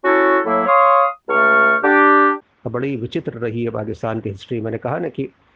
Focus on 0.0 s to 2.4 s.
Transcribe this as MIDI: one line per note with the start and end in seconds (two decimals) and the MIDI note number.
0.05 0.40 61
0.05 0.40 64
0.05 0.40 66
0.05 0.40 69
0.46 0.64 45
0.46 0.64 54
0.46 0.64 58
0.46 0.64 64
0.67 1.04 73
0.67 1.04 77
0.67 1.04 84
0.67 1.04 85
0.67 1.04 87
1.29 1.75 37
1.29 1.75 57
1.29 1.75 85
1.29 1.75 89
1.83 2.30 62
1.83 2.30 67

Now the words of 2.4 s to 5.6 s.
बड़ी विचित्र रही है पाकिस्तान की हिस्ट्री मैंने कहा ना कि